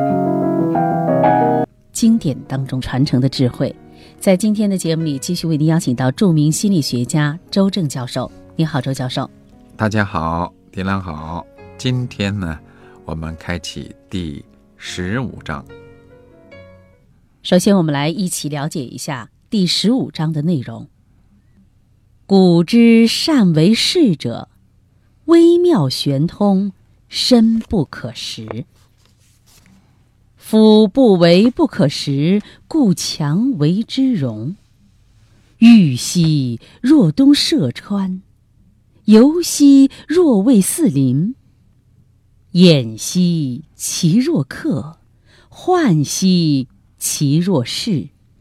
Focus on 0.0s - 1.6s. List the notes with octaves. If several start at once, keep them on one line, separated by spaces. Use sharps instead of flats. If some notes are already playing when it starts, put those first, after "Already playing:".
Already playing: C#3 D#5 F5
F#3
E4
E4
E3
E3 F5 G5
E3
C3 C#5 D#5
D#4 F#5 G#5
A#3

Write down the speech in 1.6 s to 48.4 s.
经典当中传承的智慧。在今天的节目里，继续为您邀请到著名心理学家周正教授。你好，周教授。大家好，迪兰好。今天呢，我们开启第十五章。首先，我们来一起了解一下第十五章的内容。古之善为士者，微妙玄通，深不可识。夫不为不可识，故强为之容。欲兮若东涉川，游兮若畏四邻。偃兮其若客，涣兮其若市，